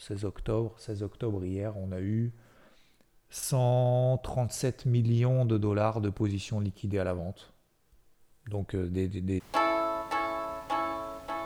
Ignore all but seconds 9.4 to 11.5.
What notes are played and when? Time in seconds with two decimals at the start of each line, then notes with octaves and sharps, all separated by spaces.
9.54 C#4 E4 A4
10.11 C#4 E4 A4
10.70 C#4 E4 A4
11.28 C#4 E4 A4